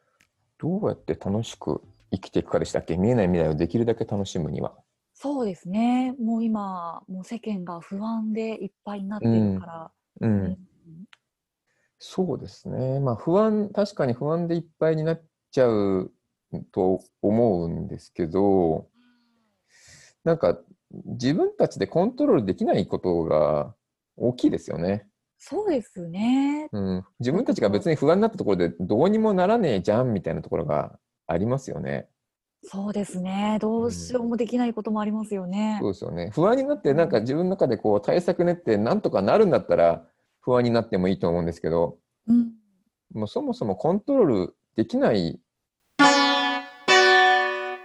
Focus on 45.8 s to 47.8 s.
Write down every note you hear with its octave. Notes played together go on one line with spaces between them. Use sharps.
B3 C#4
B3 F#4 D5